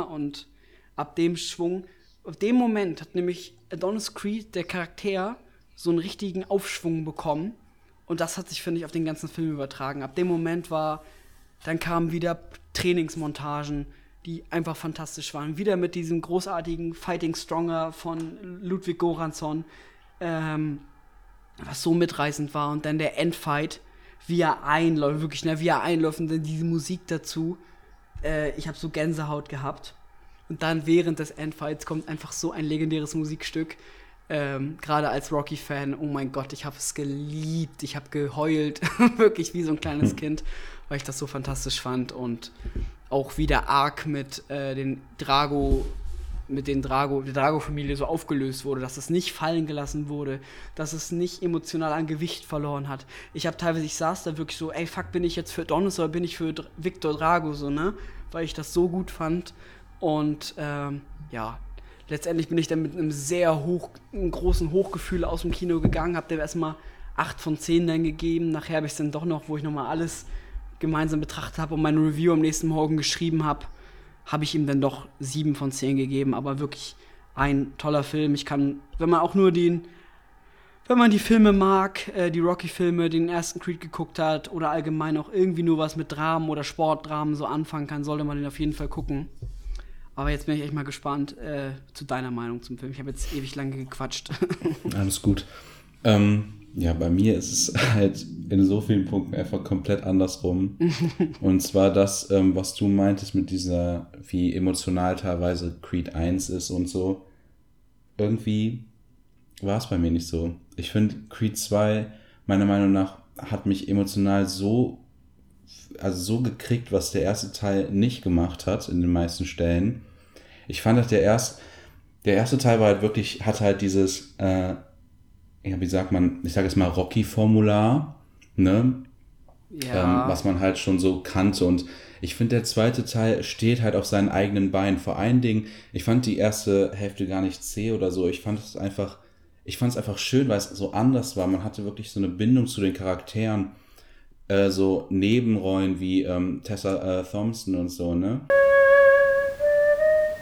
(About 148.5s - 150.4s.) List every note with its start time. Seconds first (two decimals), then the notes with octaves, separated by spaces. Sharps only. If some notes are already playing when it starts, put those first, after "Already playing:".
Already playing: C#5
149.60 D5
149.97 D#5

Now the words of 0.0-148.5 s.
Und ab dem Schwung, ab dem Moment hat nämlich Adonis Creed, der Charakter, so einen richtigen Aufschwung bekommen und das hat sich, finde ich, auf den ganzen Film übertragen. Ab dem Moment war, dann kamen wieder Trainingsmontagen, die einfach fantastisch waren. Wieder mit diesem großartigen Fighting Stronger von Ludwig Goransson, ähm, was so mitreißend war. Und dann der Endfight, wie er einläuft, wirklich, ne, wie er einläuft und dann diese Musik dazu. Äh, ich habe so Gänsehaut gehabt. Und dann während des Endfights kommt einfach so ein legendäres Musikstück. Ähm, Gerade als Rocky-Fan, oh mein Gott, ich habe es geliebt. Ich habe geheult, wirklich wie so ein kleines hm. Kind, weil ich das so fantastisch fand. Und auch wie der Arc mit äh, den Drago, mit den Drago, der Drago-Familie so aufgelöst wurde, dass es nicht fallen gelassen wurde, dass es nicht emotional an Gewicht verloren hat. Ich habe teilweise, ich saß da wirklich so, ey, fuck, bin ich jetzt für Donis oder bin ich für Dr Victor Drago, so, ne? Weil ich das so gut fand. Und ähm, ja, letztendlich bin ich dann mit einem sehr hoch, einem großen Hochgefühl aus dem Kino gegangen, habe dem erstmal 8 von 10 dann gegeben. Nachher habe ich es dann doch noch, wo ich nochmal alles gemeinsam betrachtet habe und meine Review am nächsten Morgen geschrieben habe, habe ich ihm dann doch sieben von zehn gegeben. Aber wirklich ein toller Film. Ich kann, wenn man auch nur den, wenn man die Filme mag, äh, die Rocky-Filme, den ersten Creed geguckt hat oder allgemein auch irgendwie nur was mit Dramen oder Sportdramen so anfangen kann, sollte man den auf jeden Fall gucken. Aber jetzt bin ich echt mal gespannt äh, zu deiner Meinung zum Film. Ich habe jetzt ewig lange gequatscht. Alles gut. Ähm, ja, bei mir ist es halt in so vielen Punkten einfach komplett andersrum. und zwar das, ähm, was du meintest mit dieser, wie emotional teilweise Creed 1 ist und so. Irgendwie war es bei mir nicht so. Ich finde, Creed 2, meiner Meinung nach, hat mich emotional so, also so gekriegt, was der erste Teil nicht gemacht hat in den meisten Stellen. Ich fand, dass der erste, der erste Teil war halt wirklich, hat halt dieses, äh, ja, wie sagt man, ich sage jetzt mal Rocky-Formular, ne? Ja. Ähm, was man halt schon so kannte. Und ich finde, der zweite Teil steht halt auf seinen eigenen Beinen. Vor allen Dingen, ich fand die erste Hälfte gar nicht zäh oder so. Ich fand es einfach, ich fand es einfach schön, weil es so anders war. Man hatte wirklich so eine Bindung zu den Charakteren. Äh, so Nebenrollen wie ähm, Tessa äh, Thompson und so, ne?